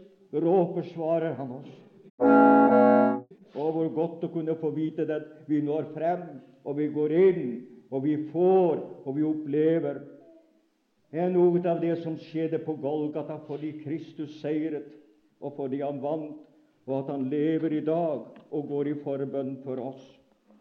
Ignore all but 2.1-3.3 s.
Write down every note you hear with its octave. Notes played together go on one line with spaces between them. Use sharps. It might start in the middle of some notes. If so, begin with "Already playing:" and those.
E2 B2 A3 C#4
B2 A3 C#4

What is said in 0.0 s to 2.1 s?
råper, svarer han oss.